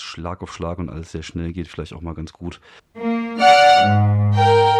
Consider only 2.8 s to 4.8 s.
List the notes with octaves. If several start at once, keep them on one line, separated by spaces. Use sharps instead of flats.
A#3
D5 F#5 F6
G#2
A#4 G5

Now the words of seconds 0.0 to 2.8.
Schlag auf Schlag und alles sehr schnell geht, vielleicht auch mal ganz gut,